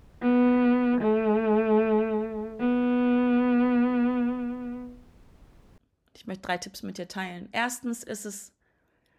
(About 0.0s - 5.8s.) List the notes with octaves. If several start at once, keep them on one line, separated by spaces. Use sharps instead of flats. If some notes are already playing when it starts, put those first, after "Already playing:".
B3
A3
B3